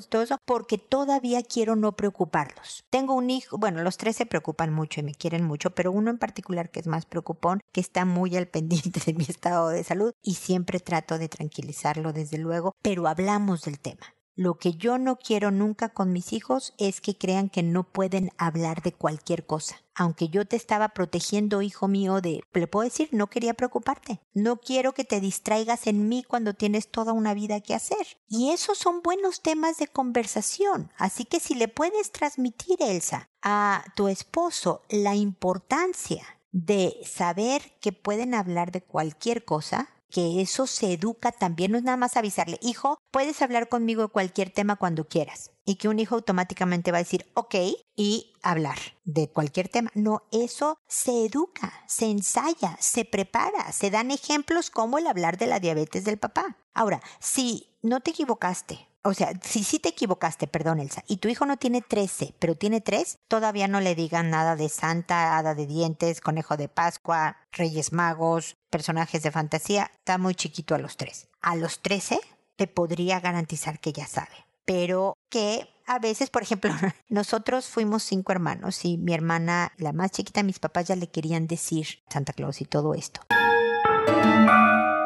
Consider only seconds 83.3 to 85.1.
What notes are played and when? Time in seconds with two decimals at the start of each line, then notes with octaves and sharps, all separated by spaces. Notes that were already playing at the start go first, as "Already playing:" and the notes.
83.31 A#4 G#5 A6
83.85 A4
84.07 D#4 E4 D5 E5
84.23 A3
84.48 D#4 F5 F#5 D6 D#6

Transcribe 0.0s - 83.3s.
y todo eso, porque todavía quiero no preocuparlos. Tengo un hijo, bueno, los tres se preocupan mucho y me quieren mucho, pero uno en particular que es más preocupón, que está muy al pendiente de mi estado de salud y siempre trato de tranquilizarlo desde luego, pero hablamos del tema. Lo que yo no quiero nunca con mis hijos es que crean que no pueden hablar de cualquier cosa. Aunque yo te estaba protegiendo, hijo mío, de, le puedo decir, no quería preocuparte. No quiero que te distraigas en mí cuando tienes toda una vida que hacer. Y esos son buenos temas de conversación. Así que si le puedes transmitir, Elsa, a tu esposo la importancia de saber que pueden hablar de cualquier cosa, que eso se educa también, no es nada más avisarle, hijo, puedes hablar conmigo de cualquier tema cuando quieras. Y que un hijo automáticamente va a decir, ok, y hablar de cualquier tema. No, eso se educa, se ensaya, se prepara, se dan ejemplos como el hablar de la diabetes del papá. Ahora, si no te equivocaste, o sea, si sí te equivocaste, perdón, Elsa, y tu hijo no tiene 13, pero tiene 3, todavía no le digan nada de Santa, Hada de Dientes, Conejo de Pascua, Reyes Magos, personajes de fantasía. Está muy chiquito a los 3. A los 13 te podría garantizar que ya sabe. Pero que a veces, por ejemplo, nosotros fuimos cinco hermanos y mi hermana, la más chiquita, mis papás ya le querían decir Santa Claus y todo esto.